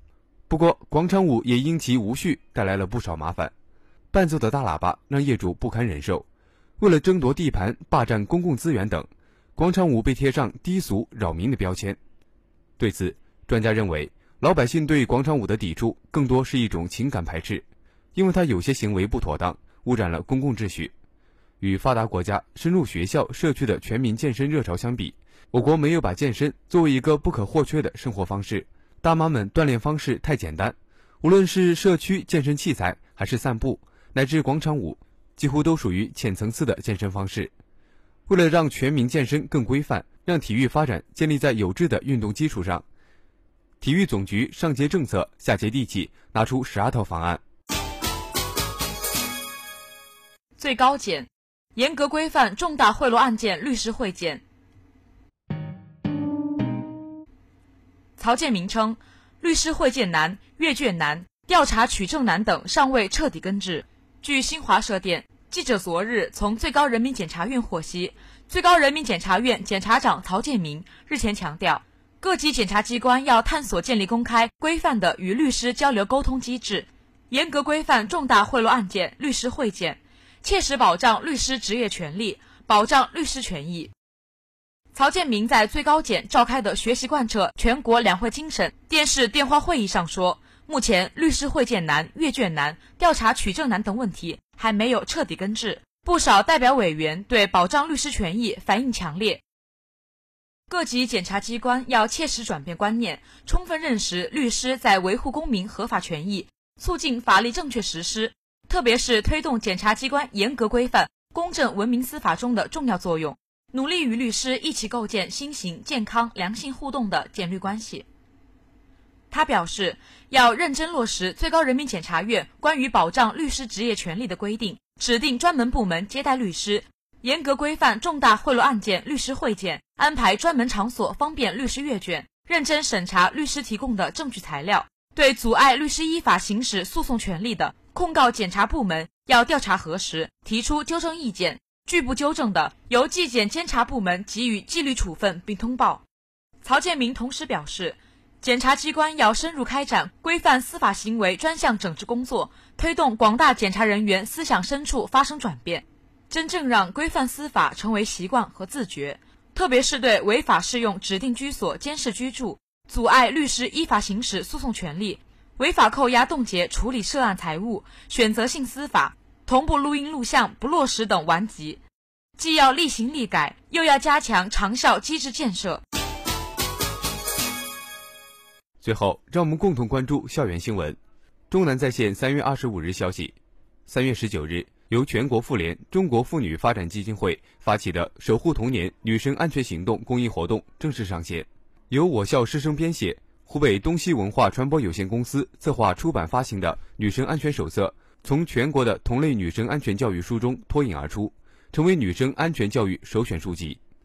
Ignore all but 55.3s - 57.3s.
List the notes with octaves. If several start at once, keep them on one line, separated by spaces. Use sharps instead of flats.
G#2 D#3 F#3
G#2 D#3 F#3 D4
C#4
D4
D#4
B2 G#3 C4 D#4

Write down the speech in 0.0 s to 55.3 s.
不过，广场舞也因其无序带来了不少麻烦，伴奏的大喇叭让业主不堪忍受。为了争夺地盘、霸占公共资源等，广场舞被贴上低俗扰民的标签。对此，专家认为。老百姓对广场舞的抵触更多是一种情感排斥，因为它有些行为不妥当，污染了公共秩序。与发达国家深入学校、社区的全民健身热潮相比，我国没有把健身作为一个不可或缺的生活方式。大妈们锻炼方式太简单，无论是社区健身器材，还是散步，乃至广场舞，几乎都属于浅层次的健身方式。为了让全民健身更规范，让体育发展建立在有质的运动基础上。体育总局上接政策，下接地气，拿出十二套方案。最高检严格规范重大贿赂案件律师会见。